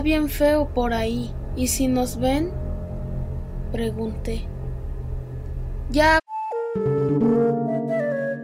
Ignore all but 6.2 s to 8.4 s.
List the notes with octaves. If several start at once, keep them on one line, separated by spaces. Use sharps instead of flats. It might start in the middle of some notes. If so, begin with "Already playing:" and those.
A5
A#4
G3 A4
C#3
C#3
D3
A#3 A4
A#4
E5
E5
D5
C#5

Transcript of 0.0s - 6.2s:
bien feo por ahí, ¿y si nos ven? Pregunté. Ya